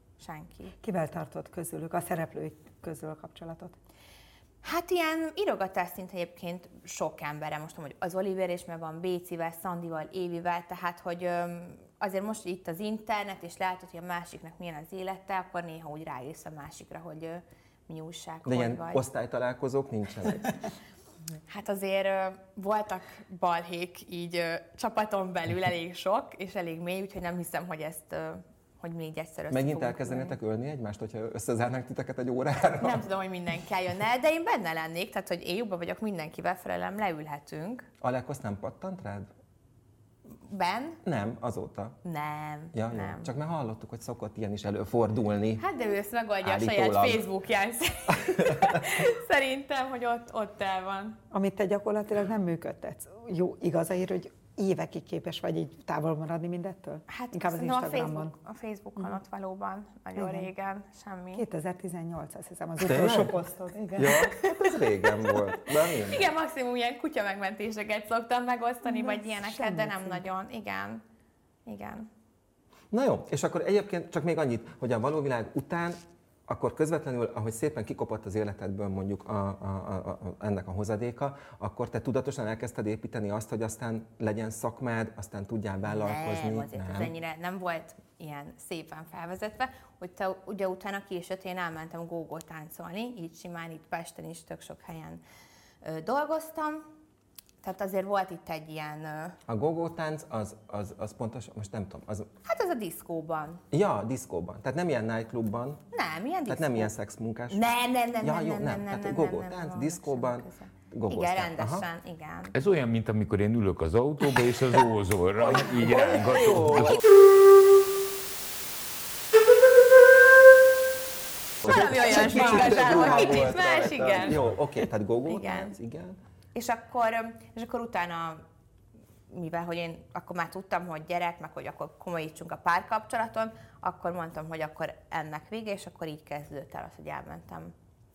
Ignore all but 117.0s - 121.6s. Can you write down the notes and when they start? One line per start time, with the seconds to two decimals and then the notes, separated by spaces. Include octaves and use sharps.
117.04 A4
117.08 G4
119.33 A4
119.47 B4
119.61 C5
119.75 B4
119.90 C5
119.99 B4
120.08 C5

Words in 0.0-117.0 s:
Senki. Kivel tartott közülük a szereplőik közül a kapcsolatot? Hát ilyen írogatás szint egyébként sok emberre, most hogy az Oliver és meg van Bécivel, Szandival, Évivel, tehát hogy azért most itt az internet, és látod, hogy a másiknak milyen az élete, akkor néha úgy rájössz a másikra, hogy mi újság, De ilyen vagy. osztálytalálkozók nincsenek? Hát azért voltak balhék így csapaton belül elég sok, és elég mély, úgyhogy nem hiszem, hogy ezt hogy még egyszer össze Megint elkezdenétek ölni egymást, hogyha összezárnánk titeket egy órára? Nem tudom, hogy mindenki eljönne, de én benne lennék, tehát hogy én jobban vagyok mindenkivel, felelem, leülhetünk. Alekosz nem pattant rád? Ben? Nem, azóta. Nem, ja, nem. Jó. Csak már hallottuk, hogy szokott ilyen is előfordulni. Hát de ő ezt megoldja a saját Facebookján. Szerintem, hogy ott, ott el van. Amit te gyakorlatilag nem működtetsz. Jó, igazaért, hogy évekig képes vagy így távol maradni mindettől? Hát Inkább az Instagramon. A, Facebook, a Facebookon mm. ott valóban nagyon igen. régen, semmi. 2018, azt hiszem, az utolsó posztod. Igen. Ja, hát ez régen volt. De igen, maximum ilyen kutya megmentéseket szoktam megosztani, de vagy ilyeneket, de nem nagyon. Igen. Igen. Na jó, és akkor egyébként csak még annyit, hogy a való világ után akkor közvetlenül, ahogy szépen kikopott az életedből mondjuk a, a, a, a, ennek a hozadéka, akkor te tudatosan elkezdted építeni azt, hogy aztán legyen szakmád, aztán tudjál vállalkozni. Nem, azért nem. ez ennyire nem volt ilyen szépen felvezetve, hogy te ugye utána később én elmentem gógó táncolni, így simán itt Pesten is tök sok helyen ö, dolgoztam, tehát azért volt itt egy ilyen... A gogó tánc az, az, az pontos, most nem tudom. Az... Hát az a diszkóban. Ja, diszkóban. Tehát nem ilyen nightclubban. Nem, ilyen diszkó. Tehát nem ilyen szexmunkás. Nem, nem, nem, ja, nem, jó, nem, nem, nem, nem, Tehát gogó tánc, diszkóban. gogoztál. Igen, rendesen, Aha. igen. Ez olyan, mint amikor én ülök az autóba, és az ózorra így rángatom. Itt